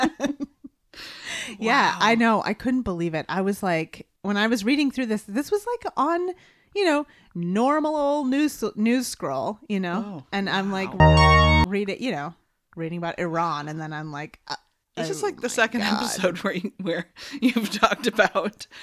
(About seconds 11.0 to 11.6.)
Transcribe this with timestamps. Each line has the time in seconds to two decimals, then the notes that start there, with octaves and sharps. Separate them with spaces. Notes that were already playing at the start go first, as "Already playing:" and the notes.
Already playing: D#2 D#3 A#5
11.17 C#6